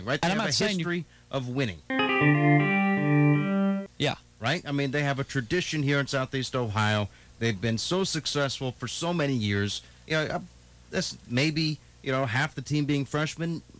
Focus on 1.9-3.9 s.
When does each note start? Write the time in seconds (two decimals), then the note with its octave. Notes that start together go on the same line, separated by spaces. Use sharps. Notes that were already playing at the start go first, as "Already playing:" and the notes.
Already playing: C4
1.99 G#4
2.09 G4
2.21 D3
2.35 F4
2.60 G3 G4
2.97 D3
3.35 G3